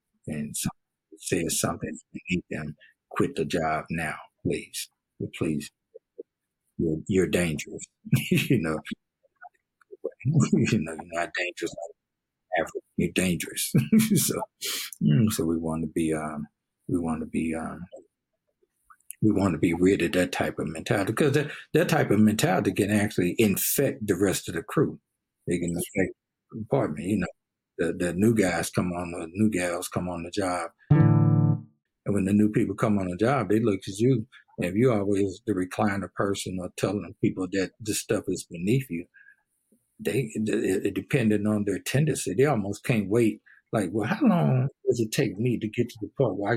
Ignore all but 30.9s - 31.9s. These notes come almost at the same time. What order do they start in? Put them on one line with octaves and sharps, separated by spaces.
D3 E3 A2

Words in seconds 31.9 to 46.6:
And when the new people come on the job, they look at you. And if you're always the recliner person or telling people that this stuff is beneath you, they, depending on their tendency, they almost can't wait. Like, well, how long does it take me to get to the point where I